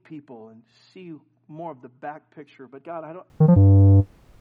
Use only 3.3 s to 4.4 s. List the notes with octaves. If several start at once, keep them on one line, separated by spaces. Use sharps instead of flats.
D#3
F3
G2